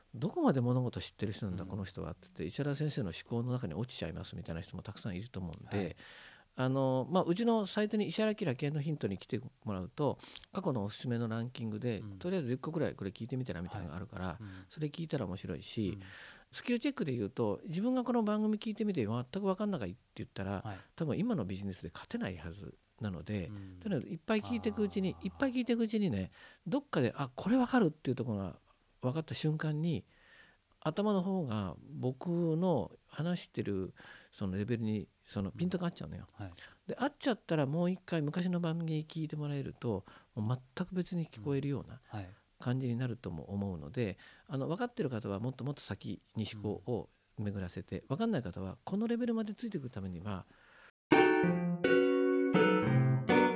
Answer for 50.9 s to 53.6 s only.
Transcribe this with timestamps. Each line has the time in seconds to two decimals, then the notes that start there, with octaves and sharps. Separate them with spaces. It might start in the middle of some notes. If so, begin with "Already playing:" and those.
51.12 D#4 F#4 A4 G5
51.43 F3
51.84 C#4 F#4 B4
52.54 F3 F#3 D#4 A4 B4
52.82 A2 C3
53.29 F#3 B3 D4 A#4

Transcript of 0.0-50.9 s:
どこまで物事知ってる人なんだ、この人はってって石原先生の思考の中に落ちちゃいますみたいな人もたくさんいると思うんで、はいあのまあ、うちのサイトに石原明系のヒントに来てもらうと 過去のおすすめのランキングで、うん、とりあえず10個ぐらいこれ聞いてみたらみたいなのがあるから、はいうん、それ聞いたら面白いし、うん、スキルチェックで言うと自分がこの番組聞いてみて全く分かんなかって言ったら、はい、多分今のビジネスで勝てないはずなので、とにかくいっぱい聞いていくうちにいっぱい聞いていくうちにねどっかであこれ分かるっていうところが分かった瞬間に頭の方が僕の話してるそのレベルにそのピントが合っちゃうのよ。はい、で合っちゃったらもう一回昔の番組聞いてもらえるともう全く別に聞こえるような感じになるとも思うので、あの分かってる方はもっともっと先に思考を巡らせて分かんない方はこのレベルまでついてくるためには